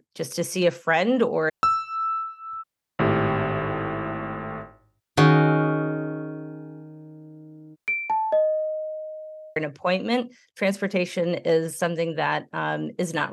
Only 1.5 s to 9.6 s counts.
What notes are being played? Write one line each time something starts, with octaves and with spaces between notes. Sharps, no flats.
E6
G#1 A2 G4
D#3 C#4 F#4 G#4
D7
A5
D#5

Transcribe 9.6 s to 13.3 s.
an appointment. Transportation is something that um, is not